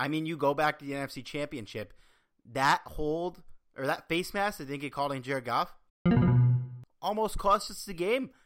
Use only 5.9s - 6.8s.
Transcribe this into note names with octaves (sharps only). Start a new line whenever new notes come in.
F3
A#3
B2
F3
B2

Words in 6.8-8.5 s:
almost cost us the game.